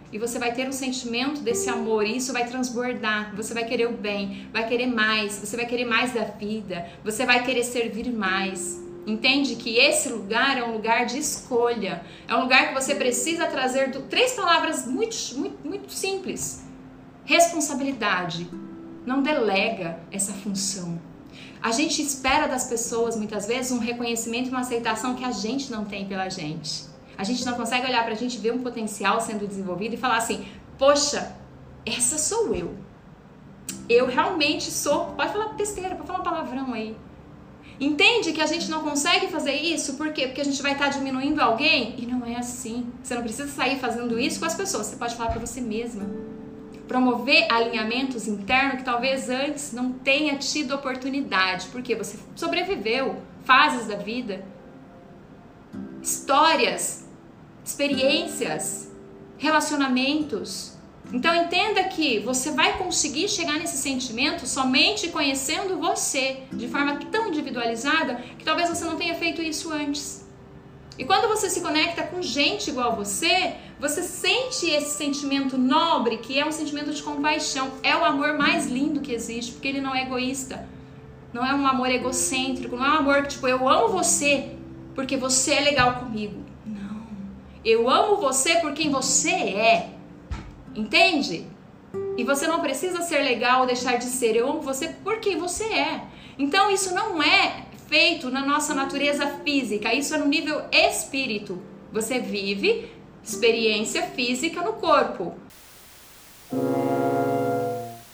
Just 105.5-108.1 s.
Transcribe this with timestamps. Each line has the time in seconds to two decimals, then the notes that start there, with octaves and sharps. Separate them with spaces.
106.53 A#2 C#3 C4 G#4 B4 F5